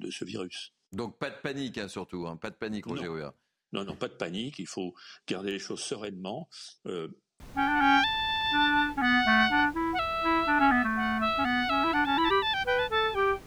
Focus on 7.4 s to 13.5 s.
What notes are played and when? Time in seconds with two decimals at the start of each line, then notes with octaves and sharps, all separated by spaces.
7.56 C#4 G5
7.68 D4
7.75 F#5
7.80 C#4 G5
8.04 A5
8.53 D4
8.97 C#4
9.01 B3 F#5
9.26 A3
9.50 D4
9.75 E4
9.93 F#5
9.99 E5
10.23 E4
10.47 D4
10.60 C#4
10.72 B3
10.84 A3
10.96 F#5
11.20 E5
11.38 C#4
11.45 B3 F#5
11.69 C#4 E5
11.84 E4
11.93 D4 F#5
12.05 C#4 A5
12.18 E4 B5
12.25 A5
12.30 G4 B5
12.42 A5
12.54 G5
12.66 B4 G5
12.79 A5
12.91 A4 A5
13.15 G4 G5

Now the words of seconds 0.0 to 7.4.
de ce virus. Donc pas de panique hein, surtout, hein. pas de panique Roger non. non, non, pas de panique, il faut garder les choses sereinement. Euh,